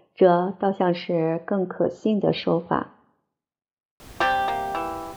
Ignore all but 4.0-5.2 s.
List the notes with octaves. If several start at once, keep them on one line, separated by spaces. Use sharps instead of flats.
C3 G3 G4
A#3
E3